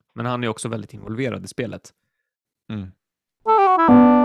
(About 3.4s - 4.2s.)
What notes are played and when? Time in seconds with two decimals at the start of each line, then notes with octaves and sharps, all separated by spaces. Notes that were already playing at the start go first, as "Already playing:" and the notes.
3.47 A4
3.58 G4
3.68 F#4
3.78 E4
3.88 B3 D4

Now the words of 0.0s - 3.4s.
Men han är också väldigt involverad i spelet. Mm.